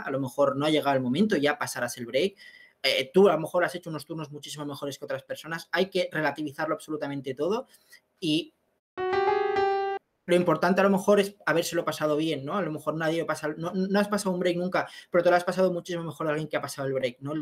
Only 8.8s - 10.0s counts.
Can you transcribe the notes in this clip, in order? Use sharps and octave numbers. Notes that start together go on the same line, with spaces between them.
F#4
G4
G#4
G4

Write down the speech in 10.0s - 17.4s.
lo importante a lo mejor es habérselo pasado bien, ¿no? A lo mejor nadie pasa, no, no, has pasado un break nunca, pero te lo has pasado muchísimo mejor a alguien que ha pasado el break, ¿no?